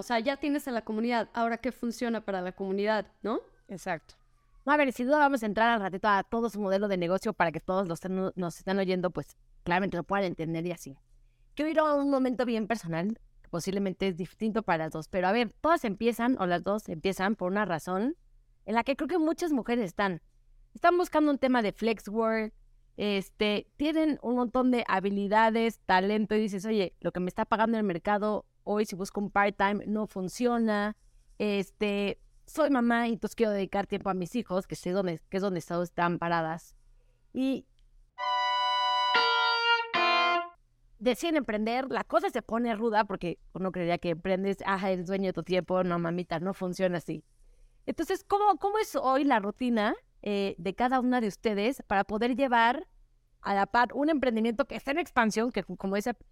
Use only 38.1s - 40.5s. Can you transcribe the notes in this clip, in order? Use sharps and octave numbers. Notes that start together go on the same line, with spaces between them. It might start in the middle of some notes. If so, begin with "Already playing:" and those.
D5 F#5 B5
A#4
B3 E4 F4 A4